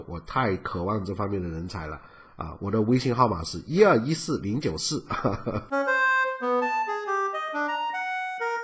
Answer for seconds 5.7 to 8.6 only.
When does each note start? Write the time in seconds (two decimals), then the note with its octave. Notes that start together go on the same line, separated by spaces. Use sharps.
5.71 C#4
5.87 C5
6.42 B3
6.62 A5
6.87 G#4
7.07 G4
7.33 D#5
7.54 D4
7.68 A#5
7.94 F#5
8.40 A#4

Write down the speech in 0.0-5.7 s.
我太渴望这方面的人才了啊！我的微信号码是一二一四零九四。